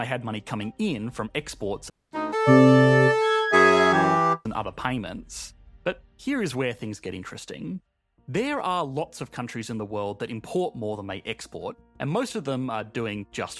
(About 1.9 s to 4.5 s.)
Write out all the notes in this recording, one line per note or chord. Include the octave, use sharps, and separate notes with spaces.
D2 D#4
A4
C3 D5
G#6
F#2 G#4 E5 G#5
E3 G4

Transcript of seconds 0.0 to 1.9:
they had money coming in from exports